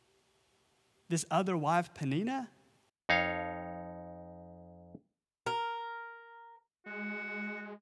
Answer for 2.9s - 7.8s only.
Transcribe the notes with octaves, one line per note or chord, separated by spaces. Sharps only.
F2 D#4 C#5 F5
A#4
G#3 F#4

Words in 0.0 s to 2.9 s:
this other wife, Peninnah,